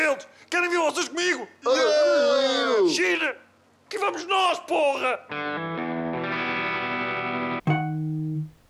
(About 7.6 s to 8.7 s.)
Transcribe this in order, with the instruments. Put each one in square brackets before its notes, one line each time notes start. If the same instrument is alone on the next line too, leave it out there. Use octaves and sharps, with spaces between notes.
[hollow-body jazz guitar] D#3 F#5